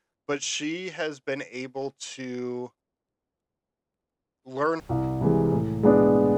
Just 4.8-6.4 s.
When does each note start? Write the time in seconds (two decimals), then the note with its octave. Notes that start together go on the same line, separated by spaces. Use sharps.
4.89 C2
5.21 C3 E3 G#3
5.52 A2
5.83 G#3 B3 D4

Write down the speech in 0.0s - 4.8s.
but she has been able to learn